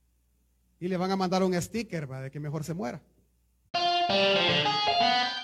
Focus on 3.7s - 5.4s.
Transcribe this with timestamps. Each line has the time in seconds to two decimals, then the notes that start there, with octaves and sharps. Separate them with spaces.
3.75 F4
4.10 G3
4.36 F3
4.49 D3
4.65 G#4
4.88 F5
5.00 B3
5.23 G5